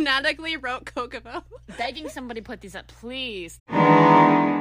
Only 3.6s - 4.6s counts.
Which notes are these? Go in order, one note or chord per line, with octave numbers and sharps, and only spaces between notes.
D#3 E3 G#3 B3 D4 D#4